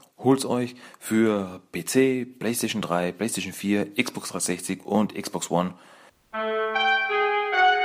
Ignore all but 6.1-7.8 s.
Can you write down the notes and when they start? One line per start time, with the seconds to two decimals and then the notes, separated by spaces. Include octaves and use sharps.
6.33 A3
6.75 G5
7.09 G#4
7.53 F#5